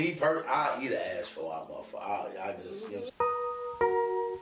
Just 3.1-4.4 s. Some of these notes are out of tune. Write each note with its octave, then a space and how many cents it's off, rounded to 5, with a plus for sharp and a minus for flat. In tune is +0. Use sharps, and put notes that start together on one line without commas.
B4 -25 A#5 +0 D#6 +0
F#4 +0 A#4 +0 A#5 +25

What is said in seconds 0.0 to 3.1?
me per, I eat an ass for our motherfucker. I, I just, you know what I'm mm-hmm.